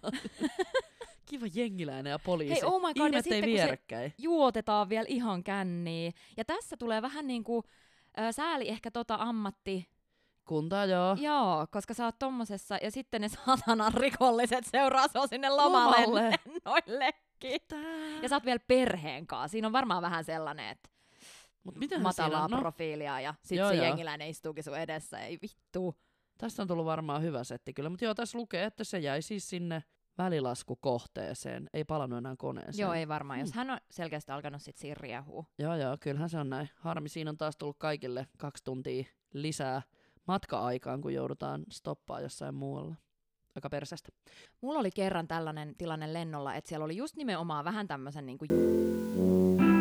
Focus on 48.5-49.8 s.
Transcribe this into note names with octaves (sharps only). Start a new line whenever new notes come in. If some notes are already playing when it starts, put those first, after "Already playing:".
Already playing: F2 A3 D4 G4 B4
F#2
G3 C4 E4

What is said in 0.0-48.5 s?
on. Kiva jengiläinen ja poliisi. Hei, oh my god, ja sitten kun se- vierekkäin. Juotetaan vielä ihan känniin. Ja tässä tulee vähän niin kuin äh, sääli ehkä tota ammatti. Kuntaa joo. Joo, koska sä oot tommosessa ja sitten ne saatanan rikolliset seuraa sua sinne lomalle. Lomalle. Noillekin. Tää. Ja sä oot vielä perheen kanssa. Siinä on varmaan vähän sellainen, että Mut miten matalaa no, profiilia ja sit Joo, se joo. jengiläinen istuukin sun edessä. Ei vittu. Tästä on tullut varmaan hyvä setti kyllä, mutta joo, tässä lukee, että se jäi siis sinne välilaskukohteeseen, ei palannut enää koneeseen. Joo, ei varmaan. Jos hän on selkeästi alkanut sit siinä riehua. Joo, joo, kyllähän se on näin. Harmi, siinä on taas tullut kaikille kaksi tuntia lisää matka-aikaan, kun joudutaan stoppaa jossain muualla. Aika persästä. Mulla oli kerran tällainen tilanne lennolla, että siellä oli just nimenomaan vähän tämmöisen niin kuin